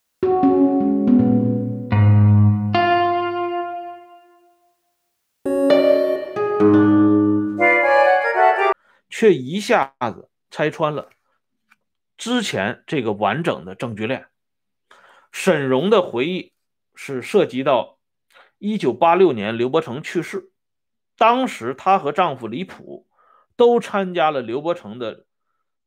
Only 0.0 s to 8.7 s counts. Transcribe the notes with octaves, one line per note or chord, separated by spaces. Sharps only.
F#4
C#4
G#3
B3
A#2
G#2
F4
C#4 F#4 C#5
F#4 D5 D#5
G#4
G#2
D4
F4 B4 D5 F5
C#5 D5 G#5
C#5 F#5
A#4 G#6
F#4 A4 E5 F#5
G4 G#4 A#5 D6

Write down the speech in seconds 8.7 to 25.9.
却一下子拆穿了之前这个完整的证据链。沈荣的回忆是涉及到 1986年刘伯承去世，当时她和丈夫李普。都参加了刘伯承的